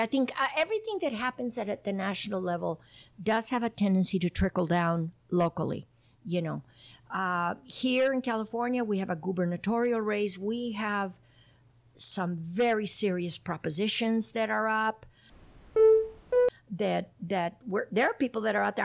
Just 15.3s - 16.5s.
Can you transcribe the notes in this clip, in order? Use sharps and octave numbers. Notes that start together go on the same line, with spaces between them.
A4
B4